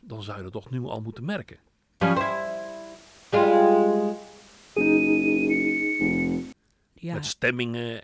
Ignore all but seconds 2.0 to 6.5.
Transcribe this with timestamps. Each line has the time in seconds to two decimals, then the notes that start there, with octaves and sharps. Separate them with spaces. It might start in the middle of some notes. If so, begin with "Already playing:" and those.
2.01 F3 G3 C#4
2.16 E4 C5
3.32 G3 G#3 F4
4.77 F#1 D#4 G#4 D#7
5.50 C#7
6.00 F1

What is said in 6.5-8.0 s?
ja, Met stemmingen